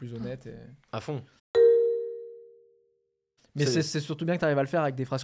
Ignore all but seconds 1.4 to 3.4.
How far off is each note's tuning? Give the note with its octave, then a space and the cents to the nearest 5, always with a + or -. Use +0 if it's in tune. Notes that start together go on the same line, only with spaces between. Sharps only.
G4 +0 A#4 +0